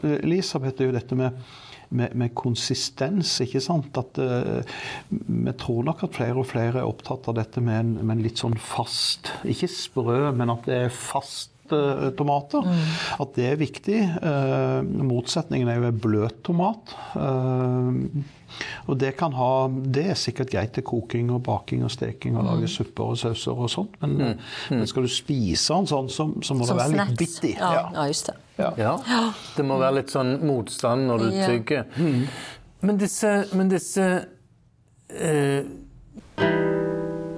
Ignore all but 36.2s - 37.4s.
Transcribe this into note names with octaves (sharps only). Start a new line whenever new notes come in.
E3 G3 D#4